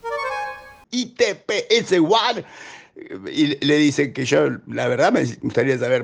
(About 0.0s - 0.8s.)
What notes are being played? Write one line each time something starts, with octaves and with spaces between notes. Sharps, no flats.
A#4
D5
C#6
C5
G#5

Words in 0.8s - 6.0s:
ITPS One y le dicen que yo, la verdad, me gustaría saber